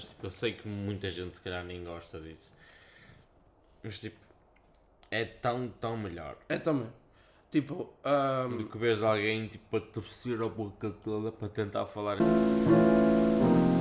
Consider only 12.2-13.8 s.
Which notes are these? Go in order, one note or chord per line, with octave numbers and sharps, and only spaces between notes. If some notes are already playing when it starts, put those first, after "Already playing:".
Already playing: E3 A3 C#4 F4
E3 A3 C#4 F4
C3 F3 A#3 D#4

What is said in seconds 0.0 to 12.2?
Tipo, eu sei que muita gente se calhar nem gosta disso, mas tipo, é tão, tão melhor. É também. Tipo, um, Do que vês alguém tipo a torcer a boca toda para tentar falar